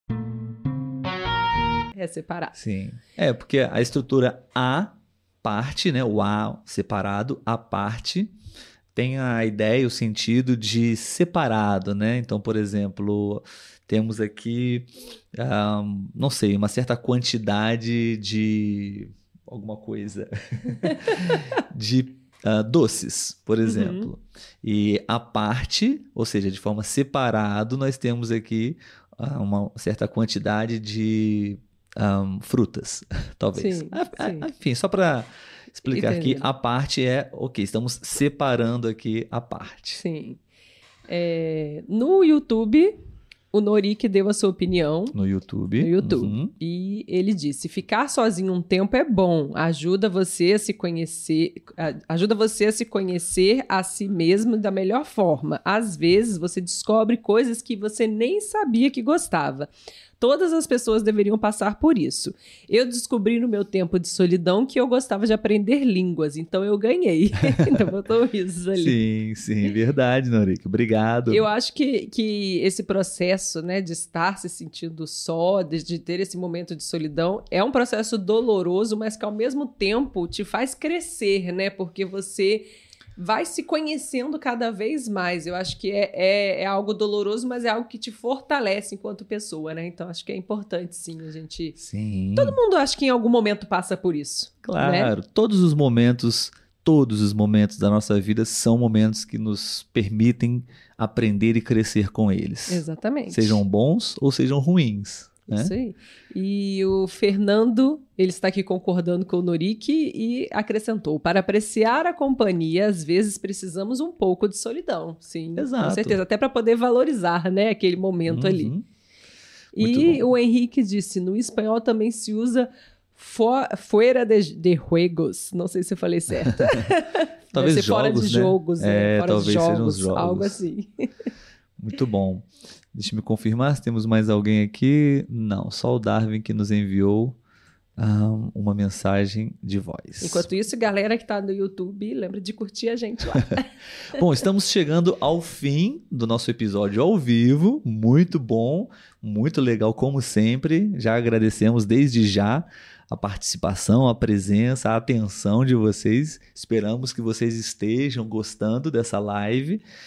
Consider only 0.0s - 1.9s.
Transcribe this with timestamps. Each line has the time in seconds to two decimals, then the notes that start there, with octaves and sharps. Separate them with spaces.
0.09 A#2 A3
0.65 C#3 C4
1.05 F#3
1.25 A#1 A#4
1.53 F1 D#2 A#2